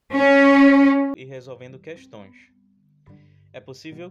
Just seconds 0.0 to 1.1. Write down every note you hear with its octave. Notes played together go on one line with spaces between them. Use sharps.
C#4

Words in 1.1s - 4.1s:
e resolvendo questões. É possível